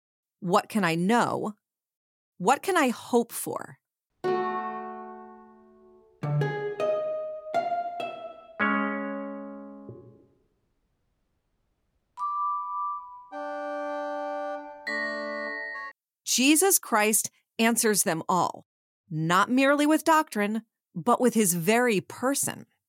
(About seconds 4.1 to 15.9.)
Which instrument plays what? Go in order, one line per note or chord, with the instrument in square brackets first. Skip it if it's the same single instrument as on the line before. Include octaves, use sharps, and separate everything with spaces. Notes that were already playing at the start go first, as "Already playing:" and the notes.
[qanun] A3 F#4
[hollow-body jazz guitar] D3
G#4
D#5
F5
E5
[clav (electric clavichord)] G#3 C#4 C#5
[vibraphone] B5 D6
[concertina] D4 G5
[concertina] A3 D4 [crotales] A#6 B6
[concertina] C#5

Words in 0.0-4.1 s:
What can I know? What can I hope for?